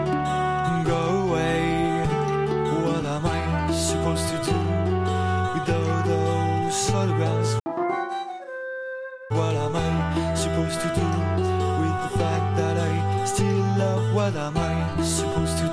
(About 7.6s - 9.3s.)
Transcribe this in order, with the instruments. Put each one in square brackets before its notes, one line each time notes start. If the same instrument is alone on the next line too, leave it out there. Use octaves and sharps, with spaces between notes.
[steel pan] E4
F4
[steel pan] F#4 [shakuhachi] G5
[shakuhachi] G5
F#5
C#5
C5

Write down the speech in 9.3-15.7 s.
What am I supposed to do with the fact that I still love? What am I supposed to